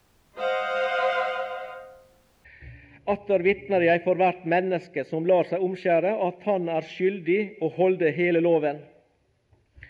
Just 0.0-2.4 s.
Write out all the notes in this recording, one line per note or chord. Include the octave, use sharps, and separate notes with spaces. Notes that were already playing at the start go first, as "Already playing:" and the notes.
C5 D#5 F5 F#5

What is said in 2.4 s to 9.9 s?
Atter vitner jeg for hvert menneske som lar seg omskjære, at han er skyldig å holde hele loven.